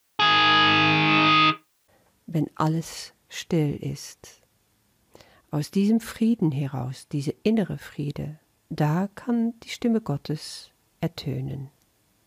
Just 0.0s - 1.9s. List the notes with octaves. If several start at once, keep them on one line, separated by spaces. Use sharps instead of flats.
D#3 G#4